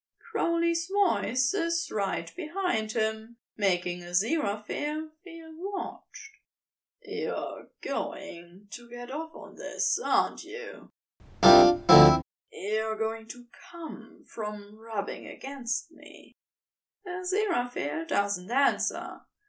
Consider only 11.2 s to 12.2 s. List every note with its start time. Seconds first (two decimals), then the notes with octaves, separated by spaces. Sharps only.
11.43 C2 C3 G3 D4 F4
11.89 D2 D3 F3 C4 E4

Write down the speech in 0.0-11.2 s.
Crowley's voice is right behind him, making a Aziraphale feel watched. You're going to get off on this, aren't you?